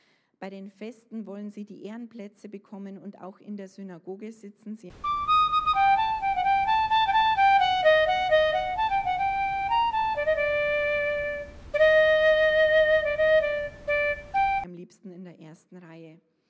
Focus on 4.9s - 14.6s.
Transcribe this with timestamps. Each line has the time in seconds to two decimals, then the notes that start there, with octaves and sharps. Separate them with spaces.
5.04 D6
5.27 D#6
5.51 D#6
5.65 D#6
5.75 G5
5.97 A5
6.21 G5
6.36 F#5
6.44 G5
6.67 A5
6.90 A5
7.07 G5
7.13 A5
7.37 G5
7.60 F#5
7.84 D#5
8.07 F#5
8.30 D#5
8.54 F#5
8.77 A5
8.90 G5
9.05 F#5
9.18 G5
9.70 A#5
9.92 A5
10.16 D5
10.26 D#5
10.36 D5
11.74 D5
11.79 D#5
13.04 D5
13.17 D#5
13.42 D5
13.87 D5
14.34 G5